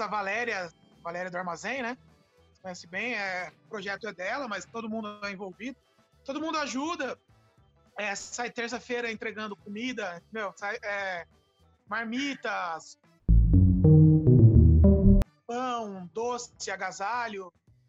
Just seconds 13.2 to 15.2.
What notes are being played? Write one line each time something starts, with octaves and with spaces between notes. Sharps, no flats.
A1
F#2
D#3
B2
A2
D#2
G3
D1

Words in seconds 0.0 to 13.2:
A Valéria, Valéria do Armazém, né, conhece bem, é, o projeto é dela, mas todo mundo é envolvido. Todo mundo ajuda, é, sai terça-feira entregando comida, meu, sai, é, marmitas,